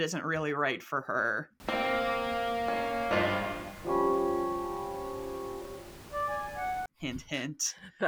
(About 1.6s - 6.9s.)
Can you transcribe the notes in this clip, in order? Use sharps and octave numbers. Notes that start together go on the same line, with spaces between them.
A#3 C4
C#4
G2 F3 G#3 F4
F3 G3 C#4
D5
G#5
F#5